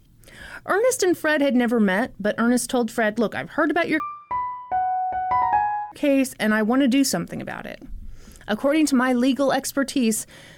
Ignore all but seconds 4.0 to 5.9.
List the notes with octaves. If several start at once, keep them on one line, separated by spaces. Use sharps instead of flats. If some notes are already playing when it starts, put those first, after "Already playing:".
Already playing: D6
B5
F#5
F#5
B5
A#5
G#5